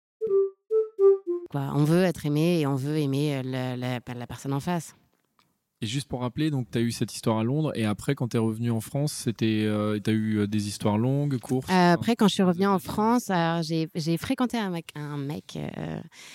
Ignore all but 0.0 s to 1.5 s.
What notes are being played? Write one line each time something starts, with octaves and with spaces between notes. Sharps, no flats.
A4
G4
A4
G4
F4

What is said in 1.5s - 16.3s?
quoi. On veut être aimé et on veut aimer euh, la, la- la personne en face. Et juste pour rappeler, donc tu as eu cette histoire à Londres, et après, quand tu es revenu en France, c'était, euh, tu as eu euh, des histoires longues, courtes Euh, après, quand je suis revenue en France, j'ai fréquenté un mec, un mec euh,